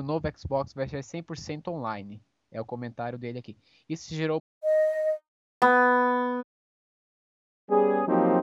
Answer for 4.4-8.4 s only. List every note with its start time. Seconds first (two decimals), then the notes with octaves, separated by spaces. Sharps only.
4.63 D#5
5.62 B3
7.70 G3 B3 C#4 G#4
8.07 F3 F#3 A#3 C4 D#4 G4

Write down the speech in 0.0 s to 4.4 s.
o novo Xbox vai ser 100% online. É o comentário dele aqui. Isso gerou